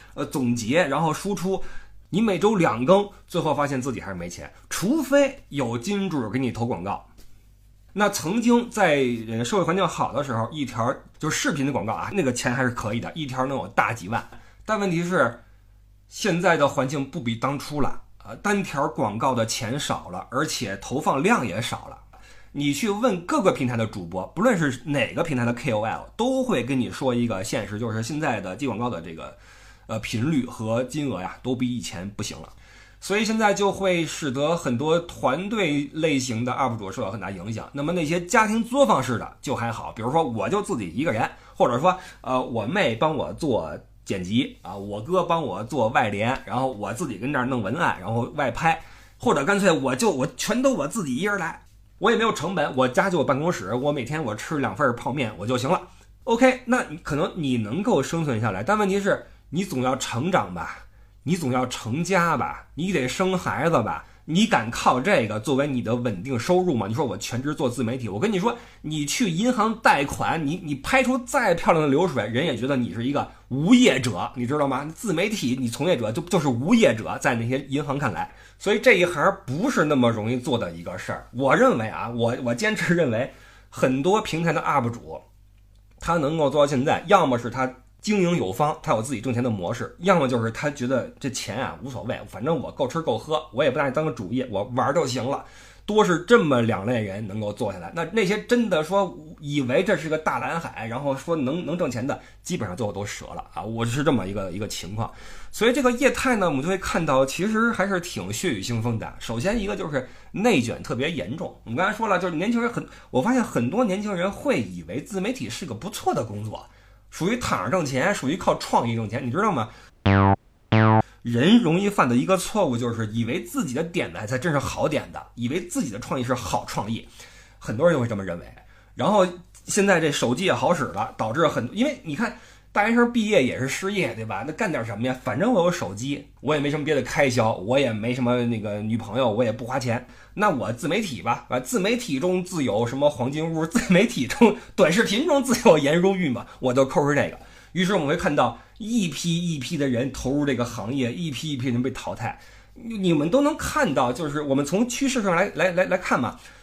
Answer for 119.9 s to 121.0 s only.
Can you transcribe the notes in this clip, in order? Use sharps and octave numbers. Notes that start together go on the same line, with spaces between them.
G2
A2